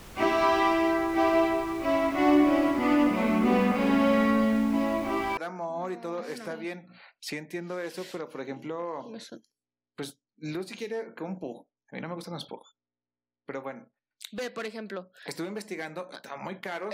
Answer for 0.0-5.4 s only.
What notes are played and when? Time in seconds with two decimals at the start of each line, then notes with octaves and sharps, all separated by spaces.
0.19 E4 G4
1.16 E4 G4
1.81 C#4 E4
2.13 D4 F#4
2.46 C#4 E4
2.79 B3 D4
3.11 F#3 A3
3.44 G3 B3
3.76 A3 C#4
4.73 C#4 E4
5.05 E4 G4